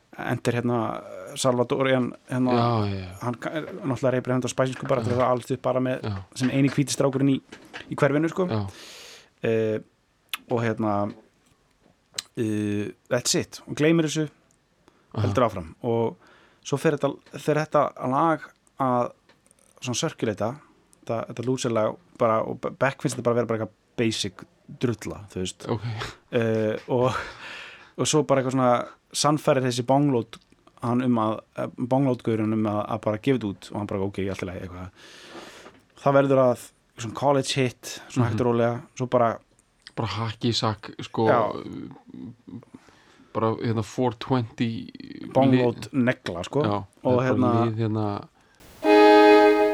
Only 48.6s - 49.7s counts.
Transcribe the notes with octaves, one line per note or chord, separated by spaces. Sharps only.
D#4 G#4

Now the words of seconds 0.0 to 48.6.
endur hérna Salvadorian hérna, já, já, já, hann er náttúrulega reybrið hendur á spænsku bara til að það allt upp bara með sem eini hvítistrákurinn í, í hverfinu sko. Uh, og hérna uh, that's it. Og gleymir þessu heldur áfram. Og svo fer þetta, fer þetta lag að svona sörkuleita þetta, þetta lúsilega bara og Beck finnst þetta bara að vera bara eitthvað basic drulla þú veist. Ok, uh, og, og svo bara eitthvað svona sannfærir þessi bonglót hann um að, bonglótgurinn um að, að bara gefa þetta út. Og hann bara ok, allt í lagi eitthvað. Það verður að svona college hit, svona hægt og rólega. Svo bara, bara haki sakk sko Já. Bara hérna 420 bonglót negla sko, já, og hérna lið, hérna